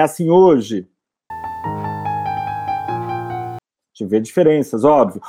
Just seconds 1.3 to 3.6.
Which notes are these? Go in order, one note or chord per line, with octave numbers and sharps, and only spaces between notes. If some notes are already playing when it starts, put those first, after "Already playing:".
Already playing: E2 A5
A5
G#2 D#3 A#5
A5
G#5
G5
G5
G#5
G5
A#2 F3 G#5
G5
F#5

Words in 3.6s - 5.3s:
Gente vê diferenças, óbvio.